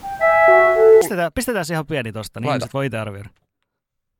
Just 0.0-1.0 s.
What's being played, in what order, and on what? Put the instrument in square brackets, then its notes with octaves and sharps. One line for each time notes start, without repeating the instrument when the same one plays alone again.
[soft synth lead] G5
[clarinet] E5 [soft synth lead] G#5
[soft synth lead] F#4
A4